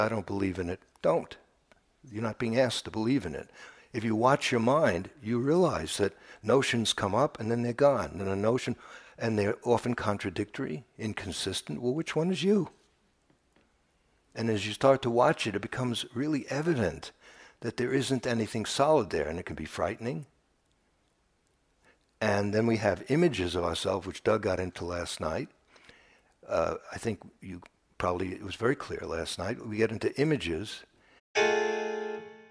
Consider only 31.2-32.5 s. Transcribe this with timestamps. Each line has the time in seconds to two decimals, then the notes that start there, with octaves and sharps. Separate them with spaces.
31.35 A3 F4 G#4 D#5 F#5 G5